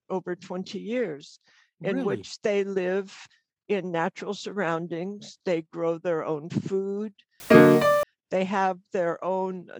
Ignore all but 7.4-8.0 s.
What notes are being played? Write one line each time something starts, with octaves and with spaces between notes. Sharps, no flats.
D3 F#3 A#3 D#5
D5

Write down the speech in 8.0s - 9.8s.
They have their own